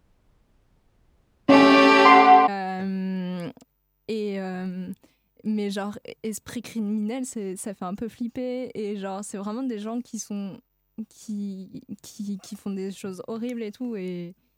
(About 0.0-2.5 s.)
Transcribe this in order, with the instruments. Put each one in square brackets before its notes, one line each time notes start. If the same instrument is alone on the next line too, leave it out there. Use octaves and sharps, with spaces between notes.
[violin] A3 G4 [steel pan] C#4
[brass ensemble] F#5 [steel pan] C6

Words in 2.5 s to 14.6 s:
euh, et euh, mais genre, esprit criminel, ça fait un peu flipper. Et genre, c'est vraiment des gens qui sont. Qui, qui, qui font des choses horribles et tout. Et